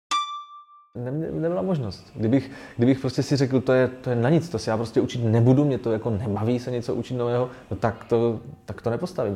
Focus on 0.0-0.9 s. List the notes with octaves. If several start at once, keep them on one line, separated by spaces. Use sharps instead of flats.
D6